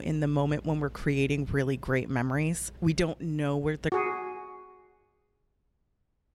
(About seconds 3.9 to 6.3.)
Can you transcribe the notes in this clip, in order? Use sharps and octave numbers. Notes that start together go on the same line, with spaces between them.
F#4 G#4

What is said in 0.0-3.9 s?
in the moment when we're creating really great memories. We don't know where they're